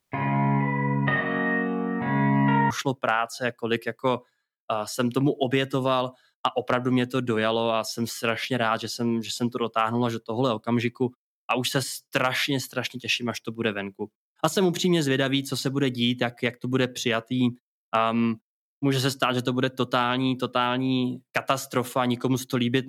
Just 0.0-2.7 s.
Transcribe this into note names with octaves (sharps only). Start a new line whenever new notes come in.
C#3 G#3 C#4 F4
B4
F#3 A#3 C#4 D#5
C#3 G#3 C#4
A#4